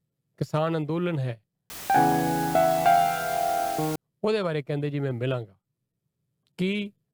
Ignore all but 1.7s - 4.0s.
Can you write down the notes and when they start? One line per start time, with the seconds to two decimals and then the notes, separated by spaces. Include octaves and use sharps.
1.90 G5
1.94 E2 C#3 E3 F#5 G#5
2.55 E5 F#5
2.86 F5 G5
3.78 D#3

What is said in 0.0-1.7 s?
ਕਿਸਾਨ ਅੰਦੋਲਨ ਹੈ,